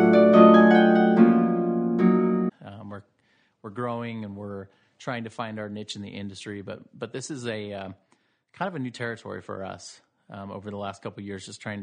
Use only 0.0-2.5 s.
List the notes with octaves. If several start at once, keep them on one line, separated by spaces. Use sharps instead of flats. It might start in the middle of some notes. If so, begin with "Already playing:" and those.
Already playing: A2 F#3 A3 D4 F4 E5 F#5
D5
F#3 A3 C#4 F4 D#5
G#5
F#5 G5
F#5
F3 A#3 C#4 F4
F#3 A#3 D#4